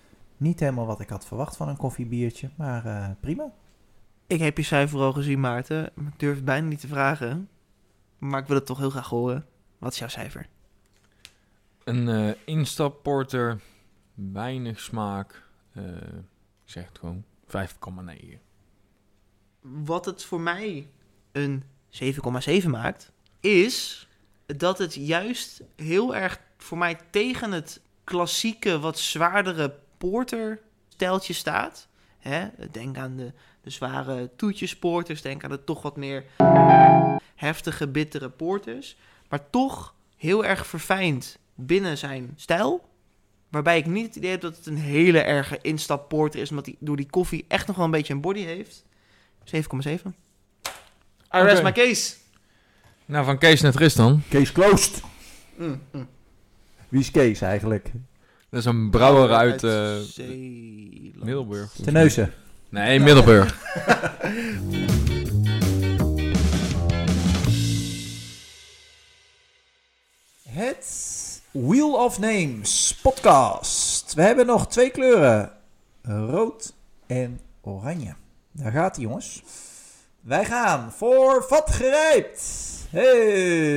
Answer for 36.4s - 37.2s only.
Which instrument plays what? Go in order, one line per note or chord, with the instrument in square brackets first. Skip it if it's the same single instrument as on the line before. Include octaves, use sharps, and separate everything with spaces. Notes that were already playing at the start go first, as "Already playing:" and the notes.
Already playing: [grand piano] E2 C#3 F#3 E5 F#5
G#5
G5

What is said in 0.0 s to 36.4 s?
Niet helemaal wat ik had verwacht van een koffiebiertje, maar eh, prima. Ik heb je cijfer al gezien, Maarten. maar Ik durf het bijna niet te vragen. Maar ik wil het toch heel graag horen. Wat is jouw cijfer? Een eh instapporter, weinig smaak. eh, ik zeg het gewoon 5,9. Wat het voor mij een 7,7 maakt, is dat het juist heel erg voor mij tegen het klassieke, wat zwaardere porter-stijltje staat. Hè? Denk aan de, de zware toetjesporters, denk aan de toch wat meer